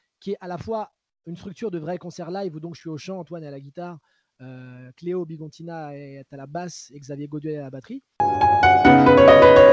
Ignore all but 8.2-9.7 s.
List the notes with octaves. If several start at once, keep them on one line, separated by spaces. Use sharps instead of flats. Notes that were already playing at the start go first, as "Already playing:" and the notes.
Already playing: G#5
G#5
F#5
C#3 B3 D#4 F#5
B4
C#5
D#5
B4
C#5